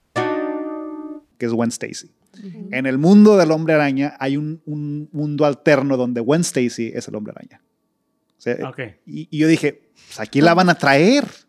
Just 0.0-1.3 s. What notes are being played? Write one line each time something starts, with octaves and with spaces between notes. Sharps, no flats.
D4 D#4 F#4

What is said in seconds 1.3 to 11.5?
Que es Gwen Stacy. En el mundo del hombre araña hay un, un mundo alterno donde Gwen Stacy es el hombre araña. O sea, Ok. y, y yo dije, pues aquí la van a traer.